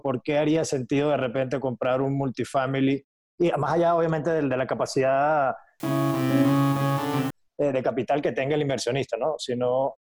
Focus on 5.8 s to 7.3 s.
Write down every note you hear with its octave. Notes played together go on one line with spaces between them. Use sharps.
C#3 E4
C3
C#4
C#3
C#3 C#4
D3
C3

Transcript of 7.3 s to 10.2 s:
eh, de capital que tenga el inversionista, ¿no? Sino,